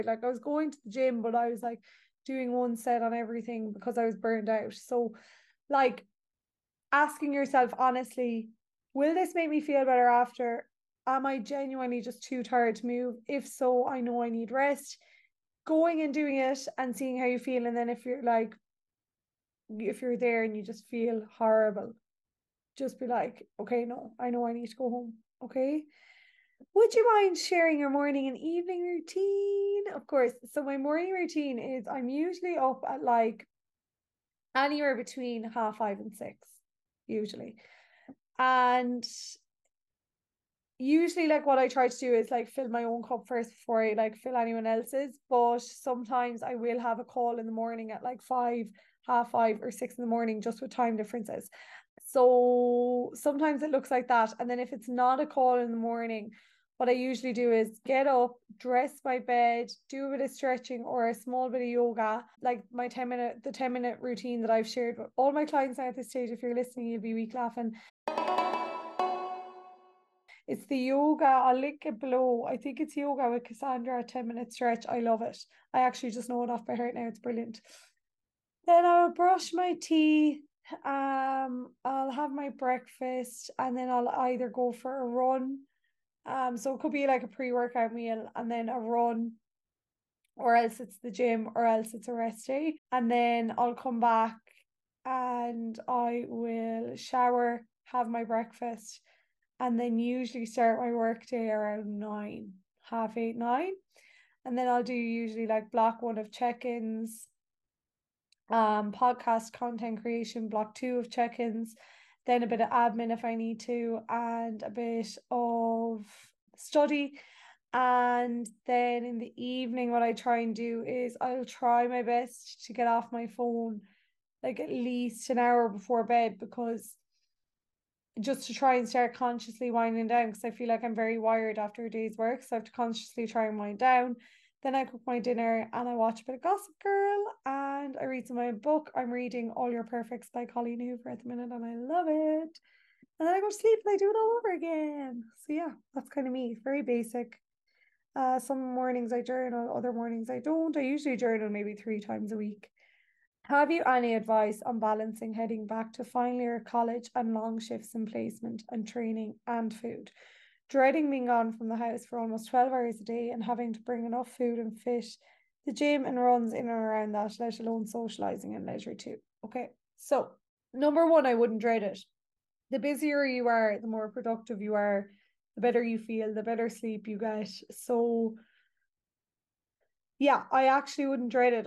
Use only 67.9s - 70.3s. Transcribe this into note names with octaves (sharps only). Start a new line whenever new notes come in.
D#4
E4
F#4
E4
E4
F#4